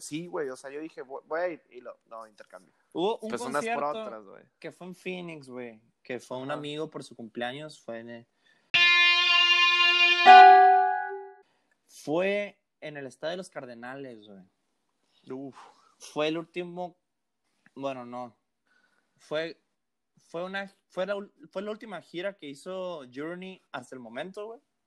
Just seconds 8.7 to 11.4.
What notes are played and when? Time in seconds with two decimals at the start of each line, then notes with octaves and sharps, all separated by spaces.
8.75 F4
10.26 G4 F#5 G#5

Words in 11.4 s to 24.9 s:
fue en el Estadio de los Cardenales, güey. Uf. Fue el último, bueno, no, fue, fue una, fue la, fue la última gira que hizo Journey hasta el momento, güey,